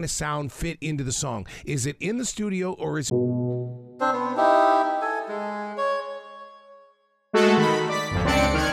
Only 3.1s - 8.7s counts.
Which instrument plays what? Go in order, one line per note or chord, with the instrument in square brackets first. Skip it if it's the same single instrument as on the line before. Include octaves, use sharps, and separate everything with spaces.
[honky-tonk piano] B2
[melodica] C4 D4 C5
B3
D#4 E4 G4
A4 G#5
G#3
C#5
[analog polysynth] G#3 A3 F#4 A4
D#3 B5
D5 B6
G1 F2
C#2 C4 D4 D5 C#7 D7
D#3 F6 F#6 G#6